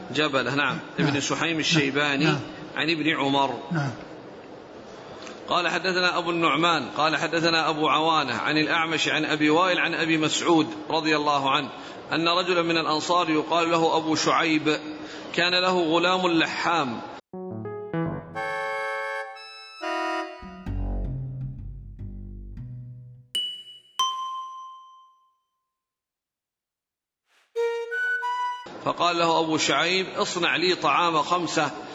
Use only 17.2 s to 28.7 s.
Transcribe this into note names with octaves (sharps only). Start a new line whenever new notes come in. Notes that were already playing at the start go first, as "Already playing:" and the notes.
F#3
A2
G#4
E3
G1
A4 C#5 G5
E6
E4 F#4 D#5 F5 F#6
F#3
F#1
C3
D#1
G1
G1
B2
F#7
C6
A#4
F#6
B5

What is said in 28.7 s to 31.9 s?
فقال له أبو شعيب اصنع لي طعام خمسة